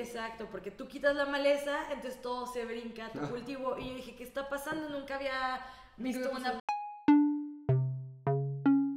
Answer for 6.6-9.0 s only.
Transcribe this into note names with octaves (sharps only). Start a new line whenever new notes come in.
G#5
D4
C3
C#3
C#4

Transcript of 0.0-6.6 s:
Exacto, porque tú quitas la maleza, entonces todo se brinca a tu cultivo. Y yo dije, ¿qué está pasando? Nunca había visto una